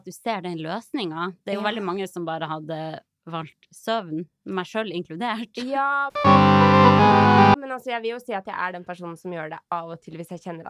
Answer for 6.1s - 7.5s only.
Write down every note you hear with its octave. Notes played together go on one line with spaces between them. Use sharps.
D5
G2 D3 G3 C4 C#4 C#5
B4
C5
B3 B4
G#2 D#3 G#3 B3 G#4
G4
F#4
G3 G4